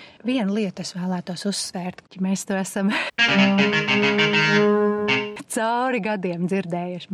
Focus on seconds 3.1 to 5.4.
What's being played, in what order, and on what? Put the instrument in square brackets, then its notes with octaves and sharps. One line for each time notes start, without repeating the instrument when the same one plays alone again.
[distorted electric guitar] A#3
[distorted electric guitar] C#3 [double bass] G3
[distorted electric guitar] C3
[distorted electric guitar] C#3 [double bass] G#3
[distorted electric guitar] D#3
[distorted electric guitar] C3 [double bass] G#3
[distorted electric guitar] C#3
D#3
D#3
[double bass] G#3
[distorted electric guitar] C3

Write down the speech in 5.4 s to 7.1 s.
cauri gadiem dzirdējuši.